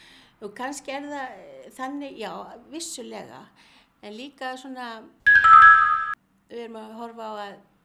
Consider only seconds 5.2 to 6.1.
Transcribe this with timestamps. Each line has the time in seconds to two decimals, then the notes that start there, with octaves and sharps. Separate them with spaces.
5.27 G#6
5.35 G6
5.44 E6
5.53 D#6
5.62 G#6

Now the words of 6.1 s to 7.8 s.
við erum að horfa á að